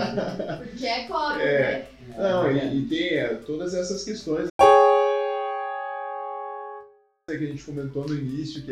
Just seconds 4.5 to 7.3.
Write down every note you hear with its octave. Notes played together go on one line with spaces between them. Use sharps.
G#4 C#5 G5